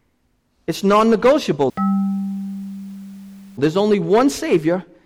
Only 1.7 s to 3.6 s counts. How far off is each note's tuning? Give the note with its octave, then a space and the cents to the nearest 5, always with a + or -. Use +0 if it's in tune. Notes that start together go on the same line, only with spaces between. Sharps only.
G3 +0 E6 -25